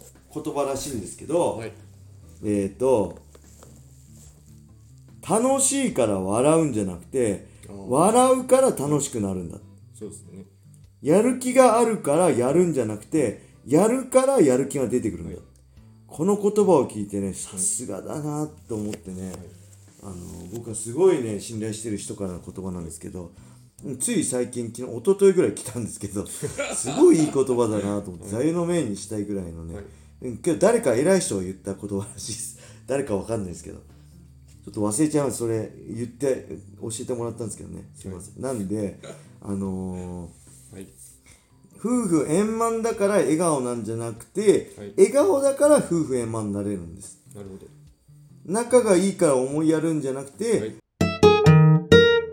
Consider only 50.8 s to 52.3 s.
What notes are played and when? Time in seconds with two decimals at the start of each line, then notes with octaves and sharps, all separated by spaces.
51.01 E5
51.23 G#4
51.46 D#3
51.92 A#4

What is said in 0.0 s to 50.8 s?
言葉らしいんですけど、はい。えっ、と楽しいから笑うんじゃなくて笑うから楽しくなるんだそうですね。やる気があるからやるんじゃなくてやるからやる気が出てくるんだ、この言葉を聞いてねさすがだなと思ってね、あの僕はすごいね信頼してる人からの言葉なんですけどうんつい最近昨日一昨日ぐらい来たんですけど すごいいい言葉だなと思って座右の銘にしたいぐらいのね、はい。うんけど誰か偉い人が言った言葉らしいです。誰かわかんないですけど。ちょっと忘れちゃいます。それ言って教えてもらったんですけどね。すいません、なんであのーはい。夫婦円満だから笑顔なんじゃなくて、はい。笑顔だから夫婦円満になれるんです。なるほど。仲がいいから思いやるんじゃなくて、はい。